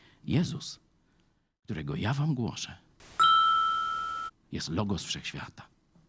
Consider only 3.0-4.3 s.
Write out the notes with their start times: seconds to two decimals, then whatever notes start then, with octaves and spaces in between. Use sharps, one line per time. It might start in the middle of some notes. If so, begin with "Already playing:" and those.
3.20 E6 F6 G7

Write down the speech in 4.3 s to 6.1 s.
jest logos wszechświata.